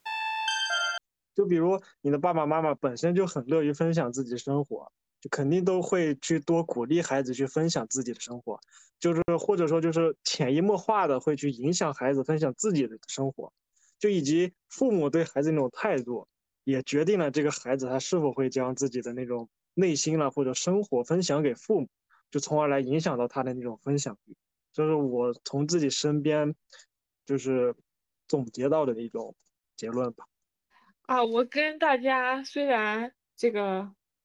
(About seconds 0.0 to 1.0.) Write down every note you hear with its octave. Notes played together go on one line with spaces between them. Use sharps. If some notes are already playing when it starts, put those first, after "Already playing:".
A5
G6
F5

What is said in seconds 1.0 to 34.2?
就比如你的爸爸妈妈本身就很乐于分享自己生活，就肯定都会去多鼓励孩子去分享自己的生活，就是或者说就是潜移默化的会去影响孩子分享自己的生活，就以及父母对孩子那种态度，也决定了这个孩子他是否会将自己的那种内心了或者生活分享给父母。就从而来影响到他的那种分享欲，这是我从自己身边就是总结到的一种结论吧。啊，我跟大家虽然这个，